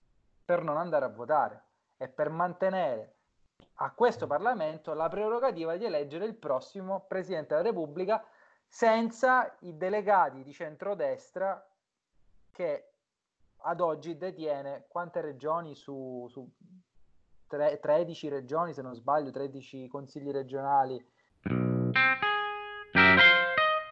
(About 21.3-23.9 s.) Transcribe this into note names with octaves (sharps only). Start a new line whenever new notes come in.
B1 G2
C4
G#4
F#2 G4 A#4 E5
C5 F5 B5 C6
D#5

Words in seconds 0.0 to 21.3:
per non andare a votare e per mantenere a questo Parlamento la prerogativa di eleggere il prossimo Presidente della Repubblica senza i delegati di centrodestra che ad oggi detiene quante regioni su, su tre, 13 regioni, se non sbaglio, 13 consigli regionali